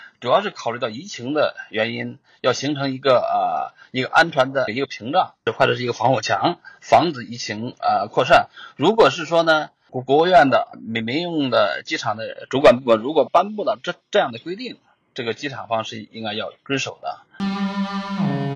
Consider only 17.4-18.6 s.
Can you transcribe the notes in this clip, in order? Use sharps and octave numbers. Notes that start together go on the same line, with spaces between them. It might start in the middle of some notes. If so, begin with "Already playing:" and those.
Already playing: G3
C#3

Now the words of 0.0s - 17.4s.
主要是考虑到疫情的原因，要形成一个啊一个安全的一个屏障，或者是一个防火墙，防止疫情啊扩散。如果是说呢，国国务院的民民用的机场的主管部门如果颁布了这这样的规定，这个机场方是应该要遵守的，